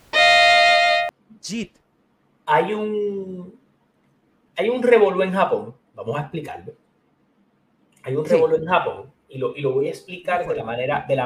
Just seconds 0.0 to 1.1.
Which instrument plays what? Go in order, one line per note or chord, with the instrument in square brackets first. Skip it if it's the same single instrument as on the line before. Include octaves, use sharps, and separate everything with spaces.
[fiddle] D#5 F5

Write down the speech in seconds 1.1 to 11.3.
Jit. hay un hay un revolú en Japón, vamos a explicarlo. Hay un Sí. revolú en Japón y lo, y lo voy a explicar de la, manera, de la